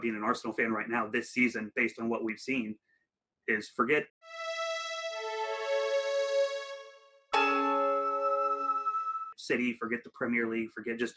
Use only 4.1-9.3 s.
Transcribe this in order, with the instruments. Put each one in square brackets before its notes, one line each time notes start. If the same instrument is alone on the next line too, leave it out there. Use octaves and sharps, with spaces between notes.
[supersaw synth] E5
A4
C#5
[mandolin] C#4 G#4 A5 [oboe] E6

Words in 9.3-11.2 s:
City, forget the Premier League, forget just